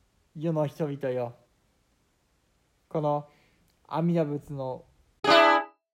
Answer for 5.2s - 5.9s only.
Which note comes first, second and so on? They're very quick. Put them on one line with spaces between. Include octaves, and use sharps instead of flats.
G#4 D4 E4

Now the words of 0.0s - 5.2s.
世の人々よこの阿弥陀仏の